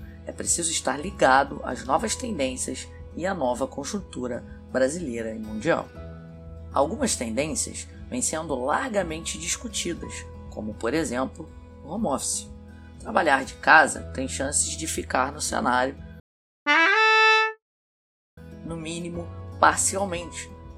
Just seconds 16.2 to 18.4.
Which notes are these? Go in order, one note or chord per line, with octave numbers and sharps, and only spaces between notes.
D4
E4
G4
A4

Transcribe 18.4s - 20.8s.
no mínimo parcialmente,